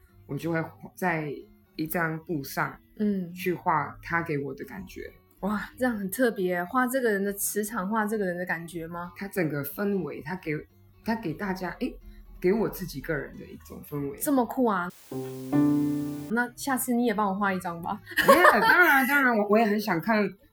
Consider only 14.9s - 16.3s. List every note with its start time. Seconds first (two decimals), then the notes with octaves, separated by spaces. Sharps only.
15.11 C3 C4
15.52 D3 D4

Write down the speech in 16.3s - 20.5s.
那下次你也帮我画一张吧。当然，当然，我我也很想看